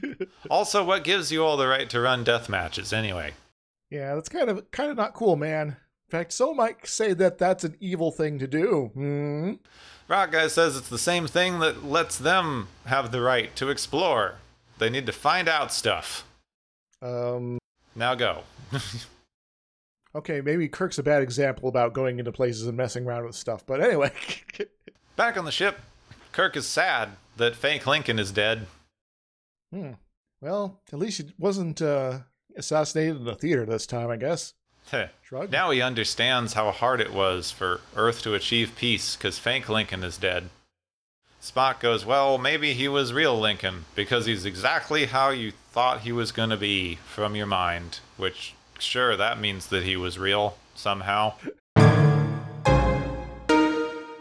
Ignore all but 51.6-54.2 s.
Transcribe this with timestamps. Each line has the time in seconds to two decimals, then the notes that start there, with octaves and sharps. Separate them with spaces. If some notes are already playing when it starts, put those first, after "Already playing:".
51.76 A2 D3 D#3 D6 G#6
52.65 A#1 G2 C#3 C5 G#5
53.49 D#4 A#4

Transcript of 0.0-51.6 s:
Also, what gives you all the right to run death matches anyway? yeah, that's kind of kind of not cool, man. In fact, some might say that that's an evil thing to do. Hmm. Rock Guy says it's the same thing that lets them have the right to explore. They need to find out stuff. Um. Now go. Okay, maybe Kirk's a bad example about going into places and messing around with stuff. But anyway, Back on the ship, Kirk is sad that fake Lincoln is dead. hmm. well, at least he wasn't uh, assassinated in the theater this time, I guess. Shrug. now he understands how hard it was for Earth to achieve peace because fake Lincoln is dead. Spock goes, Well, maybe he was real Lincoln because he's exactly how you thought he was going to be from your mind. Which, sure, that means that he was real somehow.